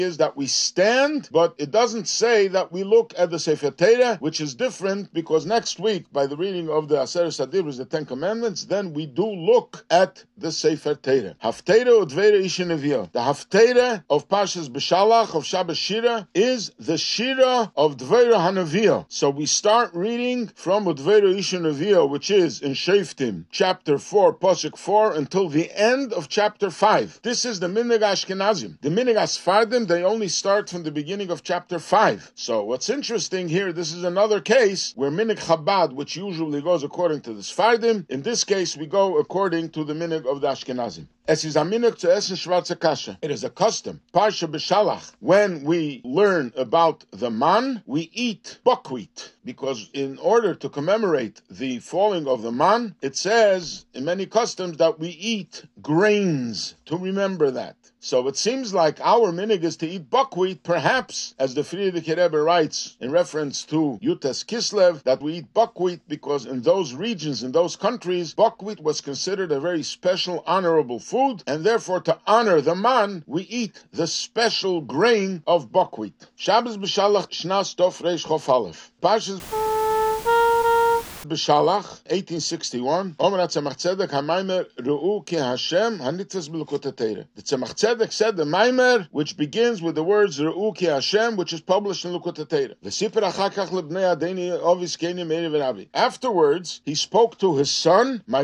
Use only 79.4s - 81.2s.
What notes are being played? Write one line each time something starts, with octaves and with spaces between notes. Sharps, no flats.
A4
A#4
A#4